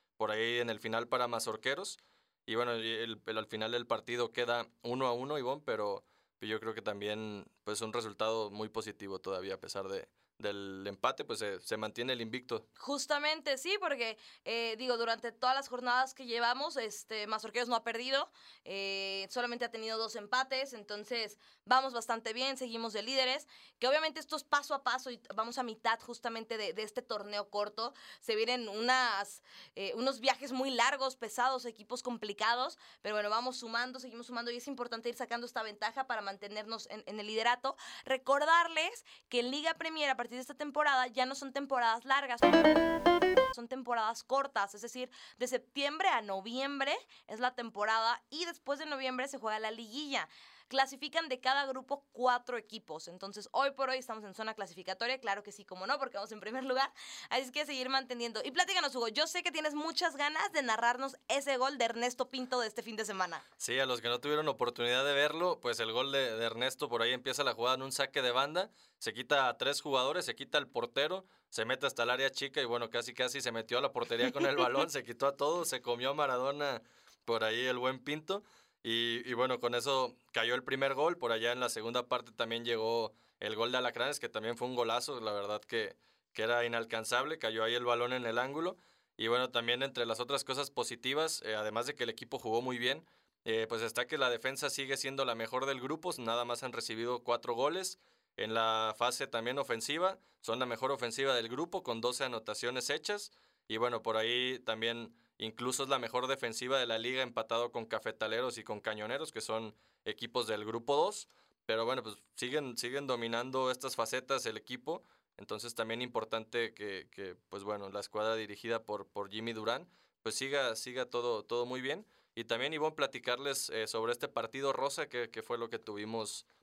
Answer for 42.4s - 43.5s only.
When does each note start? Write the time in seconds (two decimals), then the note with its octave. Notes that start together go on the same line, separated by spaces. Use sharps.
42.42 G3 B3 D4 F4
42.53 E4
42.64 D#4
42.76 E4
43.06 F4
43.22 F#4
43.37 C5